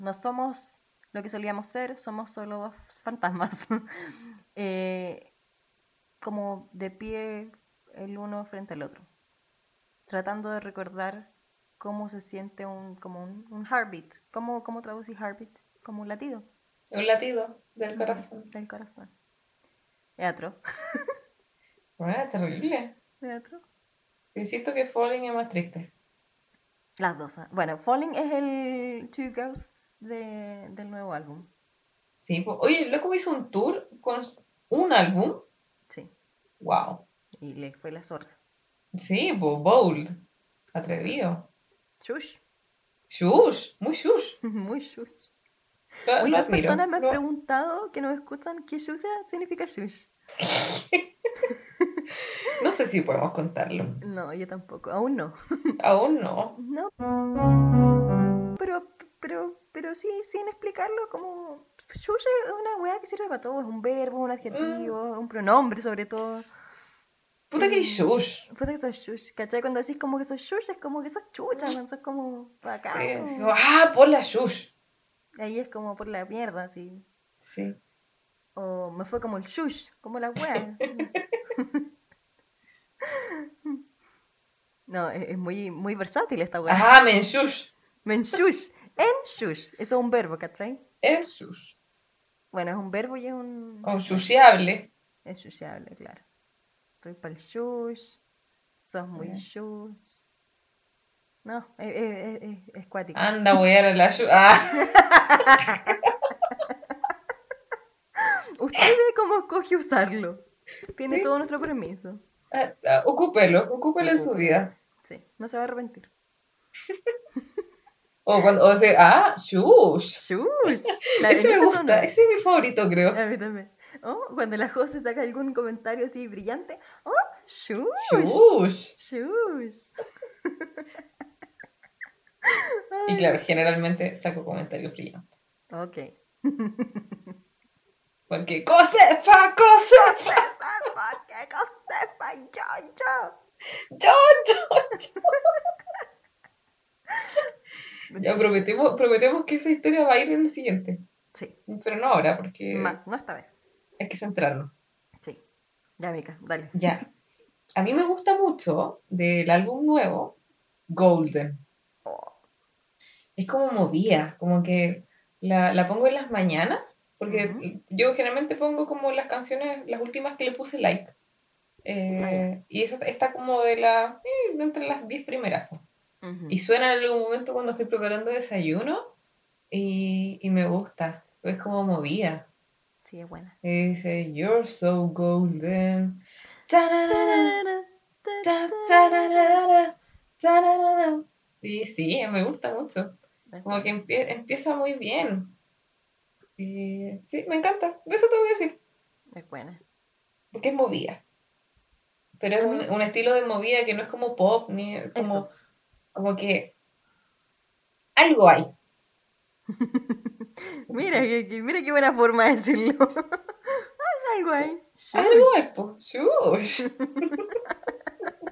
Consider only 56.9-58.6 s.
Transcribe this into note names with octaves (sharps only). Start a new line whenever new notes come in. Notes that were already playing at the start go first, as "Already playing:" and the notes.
B3
C#2 C#3 C#4
B3
G3